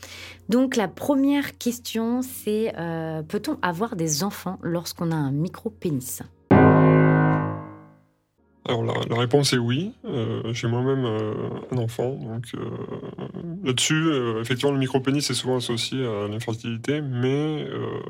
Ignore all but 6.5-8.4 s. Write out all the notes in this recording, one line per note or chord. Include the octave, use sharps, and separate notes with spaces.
G#1 G#2 D#3